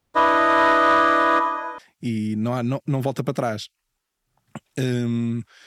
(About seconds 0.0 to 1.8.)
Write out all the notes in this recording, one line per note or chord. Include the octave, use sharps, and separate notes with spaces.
D4 E4 B4 D#5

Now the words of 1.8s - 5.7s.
e não, há, não, não volta para trás. Um,